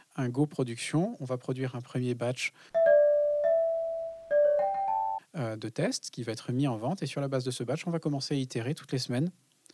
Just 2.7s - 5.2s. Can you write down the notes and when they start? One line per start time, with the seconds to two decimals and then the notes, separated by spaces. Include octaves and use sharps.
2.75 E5
2.86 D5
3.44 E5
4.31 D5
4.45 C#5
4.59 G5
4.74 G5
4.88 A5